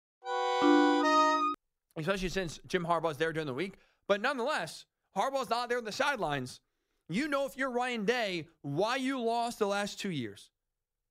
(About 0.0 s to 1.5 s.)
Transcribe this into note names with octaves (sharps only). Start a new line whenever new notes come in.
F#4 B4 G5
D4 F4
D#5 A#5 D#6